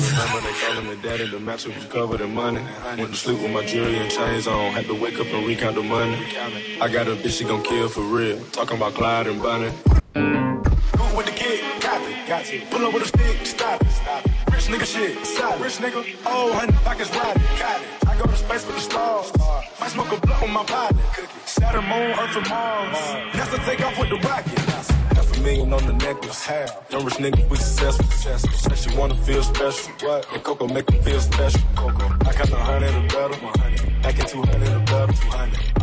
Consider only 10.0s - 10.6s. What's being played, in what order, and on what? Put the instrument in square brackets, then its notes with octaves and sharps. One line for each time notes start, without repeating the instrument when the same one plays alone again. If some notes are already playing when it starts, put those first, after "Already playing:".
[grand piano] G#2 G3 A#3 [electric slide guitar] D3
[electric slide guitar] C3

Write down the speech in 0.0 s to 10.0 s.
remember, they calling me daddy. The mattress was covered in money. Went to sleep with my jewelry and chains on. Had to wake up and recount the money. I got a bitch she gon' kill for real. Talking about Clyde and Bunny.